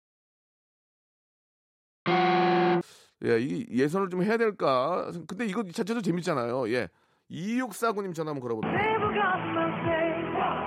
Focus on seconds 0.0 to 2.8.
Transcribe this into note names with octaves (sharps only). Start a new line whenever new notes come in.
F3 F#4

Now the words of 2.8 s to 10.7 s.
예, 이 예선을 좀 해야 될까? 근데 이거 자체도 재밌잖아요. 예. 2649님 전화 한번 걸어봅니다.